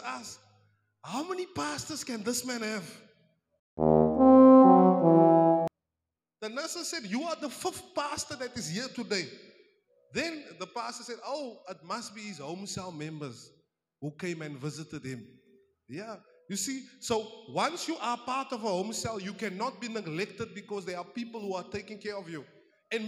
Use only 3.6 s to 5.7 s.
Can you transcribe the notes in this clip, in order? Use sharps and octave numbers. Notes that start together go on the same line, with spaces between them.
D#2
C4
F#3
E3